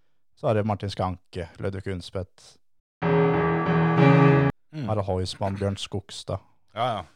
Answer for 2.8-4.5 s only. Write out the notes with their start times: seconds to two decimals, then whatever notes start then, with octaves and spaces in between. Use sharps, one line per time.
3.02 E1 E2 C#3
3.33 E1 E2 E3
3.65 E1 E2 E3
3.97 E1 E2 C#3 E3
4.32 E3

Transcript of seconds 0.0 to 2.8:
så har du Martin Skanke, Ludvig Unspeth,